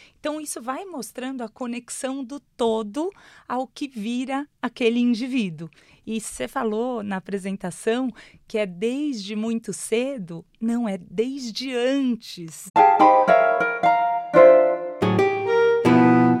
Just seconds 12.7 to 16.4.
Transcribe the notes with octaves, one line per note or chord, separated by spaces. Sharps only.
G4 G#4 F5 A5
D#4 G4 C5 B5
A#4 C#5 E5 F5
A#4
F5 A#5
D4 F4 C5 E5
A2 F#3 G#4
G4
A#4
B2 F3 B3 E4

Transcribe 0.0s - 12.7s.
Então, isso vai mostrando a conexão do todo ao que vira aquele indivíduo. E você falou na apresentação que é desde muito cedo, não é desde antes.